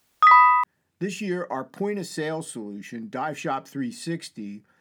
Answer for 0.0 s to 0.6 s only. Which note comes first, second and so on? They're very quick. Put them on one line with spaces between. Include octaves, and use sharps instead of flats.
D#6 B6 B5